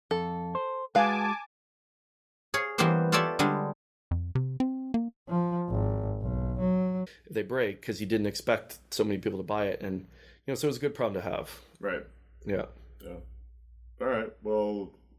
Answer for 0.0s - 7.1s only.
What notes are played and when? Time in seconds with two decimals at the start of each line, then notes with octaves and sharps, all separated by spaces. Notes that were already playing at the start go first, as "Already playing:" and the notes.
0.11 F2 A4
0.55 C5
0.95 G#3 F#4 B4 F5 G#5 A5 D6
2.54 G#4 C#5 F5
2.78 E3 G3 A#3 B3 G4 C5
3.12 F4 G4 A4 C#5 D5 E5
3.39 D3 G3 G#3
4.11 F2
4.35 C3
4.60 C4
4.94 A#3
5.29 F3
5.70 G#1
6.22 B1
6.60 F#3